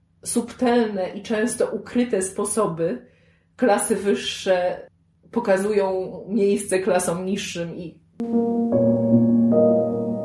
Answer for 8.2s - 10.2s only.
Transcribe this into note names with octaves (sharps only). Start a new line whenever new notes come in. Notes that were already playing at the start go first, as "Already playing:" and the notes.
Already playing: A#3
A#3
A#2 C#5
A#2
A#3 D#5
A#3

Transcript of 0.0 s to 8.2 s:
subtelne i często ukryte sposoby klasy wyższe pokazują miejsce klasom niższym i